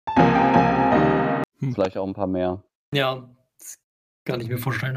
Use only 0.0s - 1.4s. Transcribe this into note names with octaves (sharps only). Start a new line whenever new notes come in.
A5
C#2 C3 F3 A#3 G#5
G5
C#2 C3 F3 A#3 G#5
C#2 C3 D#3 G3 A#3 D#5